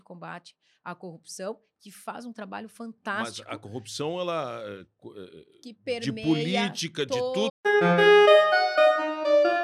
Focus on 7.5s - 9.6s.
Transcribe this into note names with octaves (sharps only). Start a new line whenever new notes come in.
G#4
F3
G#4
D#5
F#5
D#5
D#4
D5
F4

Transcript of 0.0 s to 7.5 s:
combate à corrupção que faz um trabalho Mas fantástico a corrupção, ela. eh, eh, que De permeia política, de tudo.